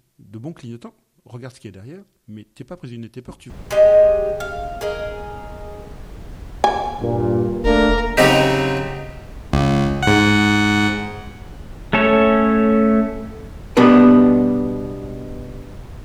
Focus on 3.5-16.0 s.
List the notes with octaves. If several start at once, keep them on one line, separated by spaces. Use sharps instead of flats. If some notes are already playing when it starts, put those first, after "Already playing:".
G#3 G4 D#5
F5
G#4 A#4 D#5
G#5
G2 A#2
E1 A3 A#3 D4 A#4
C#3 F#3 C4 D#4 G4
C#2
G#2 F#5
A3 C#4 A4 C#5
B2 G3 B3 D4 B4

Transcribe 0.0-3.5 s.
de bons clignotants, regarde ce qu'il y a derrière, mais tu n'es pas prisonnier de tes peurs, tu